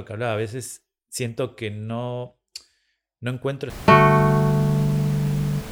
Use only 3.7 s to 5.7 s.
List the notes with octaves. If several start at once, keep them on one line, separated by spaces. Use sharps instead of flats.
D3 G3 A3 F#4